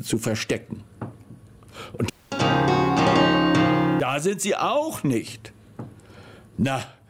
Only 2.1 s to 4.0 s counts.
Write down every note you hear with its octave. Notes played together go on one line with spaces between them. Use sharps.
C#4
D#2 C#3 F3 D#4
F#4
D#2 C#3 F3 D#4
C#4
D#4
D#2 C#3 F3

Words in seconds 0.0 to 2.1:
zu verstecken. Und